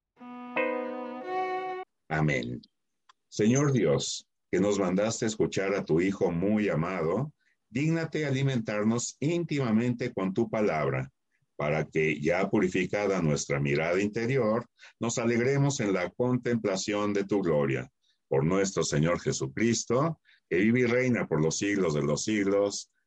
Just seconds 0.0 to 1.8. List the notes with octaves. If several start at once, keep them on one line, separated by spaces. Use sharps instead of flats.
B3
D#4 B4 C5
F#4 F#5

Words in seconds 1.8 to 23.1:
Amén. Señor Dios, que nos mandaste escuchar a tu Hijo muy amado, dígnate alimentarnos íntimamente con tu palabra, para que, ya purificada nuestra mirada interior, nos alegremos en la contemplación de tu gloria. Por nuestro Señor Jesucristo, que vive y reina por los siglos de los siglos.